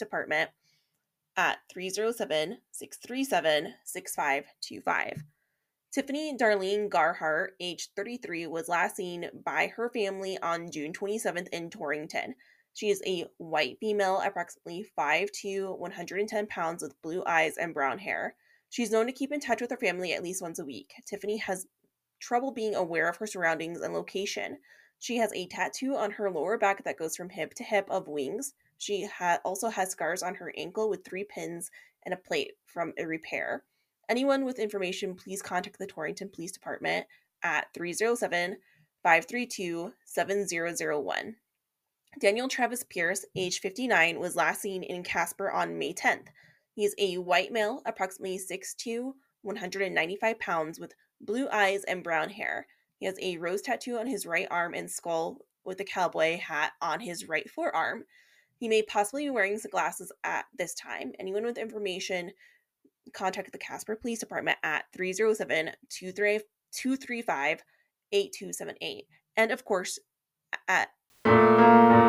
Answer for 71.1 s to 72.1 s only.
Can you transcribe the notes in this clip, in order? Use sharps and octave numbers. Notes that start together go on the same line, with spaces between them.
A#2 A3
A#3
A#2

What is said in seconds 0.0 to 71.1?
Department at 307 637 6525. Tiffany Darlene Garhart, age 33, was last seen by her family on June 27th in Torrington. She is a white female, approximately 5'2, 110 pounds, with blue eyes and brown hair. She's known to keep in touch with her family at least once a week. Tiffany has trouble being aware of her surroundings and location. She has a tattoo on her lower back that goes from hip to hip of wings. She ha- also has scars on her ankle with three pins and a plate from a repair. Anyone with information, please contact the Torrington Police Department at 307 532 7001. Daniel Travis Pierce, age 59, was last seen in Casper on May 10th. He is a white male, approximately 6'2, 195 pounds, with blue eyes and brown hair. He has a rose tattoo on his right arm and skull with a cowboy hat on his right forearm. He may possibly be wearing glasses at this time. Anyone with information contact the Casper Police Department at 307 235 8278. And of course, at